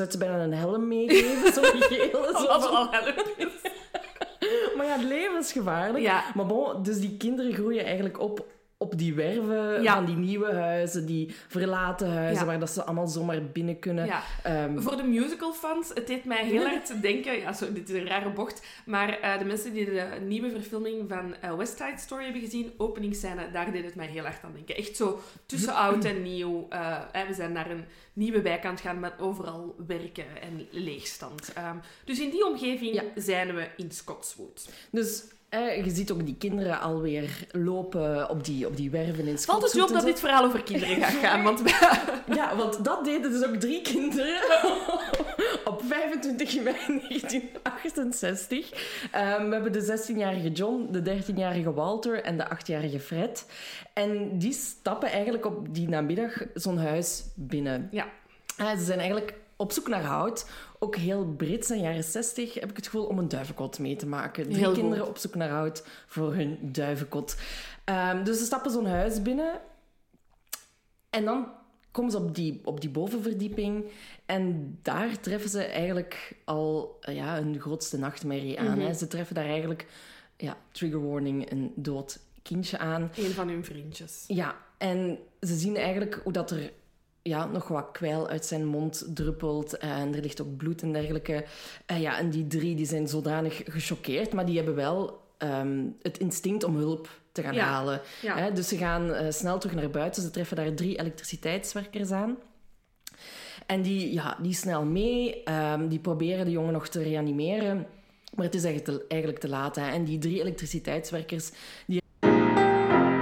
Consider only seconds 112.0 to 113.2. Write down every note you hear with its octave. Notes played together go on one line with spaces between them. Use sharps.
C2 A#2 F3 G#3 D#4
G4
F1 F2 C3 F4